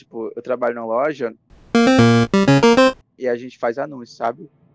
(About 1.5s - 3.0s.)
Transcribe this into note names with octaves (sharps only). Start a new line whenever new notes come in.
A#3
C4
A#2 A#3
G3
C#3 C#4
A#3 A#4
C4 C5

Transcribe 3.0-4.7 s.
e a gente faz anúncios, sabe?